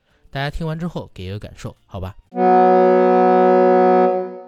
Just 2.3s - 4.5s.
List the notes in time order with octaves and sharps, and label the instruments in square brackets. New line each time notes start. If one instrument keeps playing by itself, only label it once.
[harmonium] F#3 B3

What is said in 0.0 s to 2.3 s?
大家听完之后给一个感受，好吧？